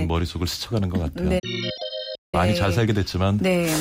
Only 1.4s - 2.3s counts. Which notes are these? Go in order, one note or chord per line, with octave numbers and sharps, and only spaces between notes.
A#2 F#3 A#3 F4 F#4
C5 D#5
F5
C5 D#5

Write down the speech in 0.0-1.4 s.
좀 머릿속을 스쳐가는 것 같아요. 네.